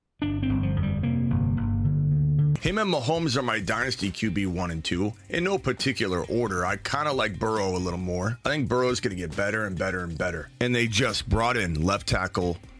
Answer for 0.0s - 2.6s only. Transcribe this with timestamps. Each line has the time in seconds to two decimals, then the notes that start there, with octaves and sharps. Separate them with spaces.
0.22 G1 D4
0.43 C4
0.49 G1
0.63 F3
0.76 F2
0.83 G3
1.03 C3 A#3
1.30 G1
1.57 G1
1.84 D3
2.11 D2
2.38 D3